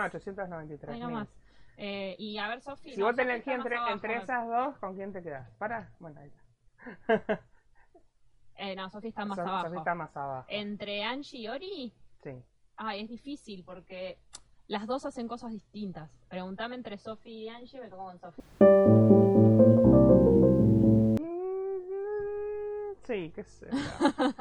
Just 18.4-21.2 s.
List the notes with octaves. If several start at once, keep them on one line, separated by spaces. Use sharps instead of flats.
G3 D5
A2
G3
A2
A#2 C5
C5
C2
D5
F#3 C5
A#4
C2
C5
A2
A2